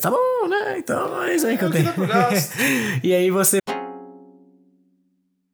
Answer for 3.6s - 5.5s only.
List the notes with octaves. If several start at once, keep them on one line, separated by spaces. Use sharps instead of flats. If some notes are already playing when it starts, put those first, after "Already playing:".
F#3 C4 C#4 F4 G#4 D#5